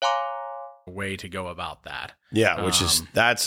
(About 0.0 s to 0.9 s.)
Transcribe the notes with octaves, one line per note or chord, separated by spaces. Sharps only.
C#5 F5 G#5 A#5 C6 D6